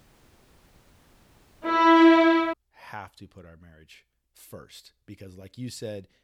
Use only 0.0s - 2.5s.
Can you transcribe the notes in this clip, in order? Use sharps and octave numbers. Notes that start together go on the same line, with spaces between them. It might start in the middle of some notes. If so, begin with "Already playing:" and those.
E4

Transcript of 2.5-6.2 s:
have to put our marriage first. Because like you said